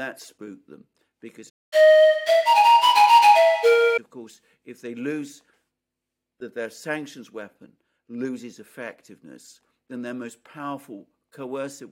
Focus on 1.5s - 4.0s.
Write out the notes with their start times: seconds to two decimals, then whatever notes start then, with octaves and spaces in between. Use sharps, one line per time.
1.74 D#5
2.27 E5
2.46 A#5
2.55 G#5
2.64 A#5
2.82 B5
2.95 G#5
3.08 A#5
3.22 G#5
3.35 E5
3.63 A#4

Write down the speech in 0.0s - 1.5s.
that spooked them because,